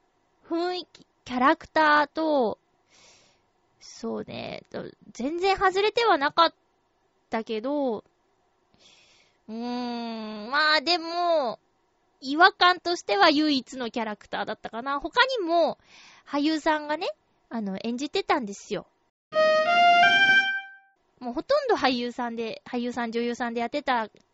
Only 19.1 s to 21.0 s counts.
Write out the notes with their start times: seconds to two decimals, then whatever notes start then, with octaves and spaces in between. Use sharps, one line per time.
19.34 D#5
19.69 F5
20.03 G5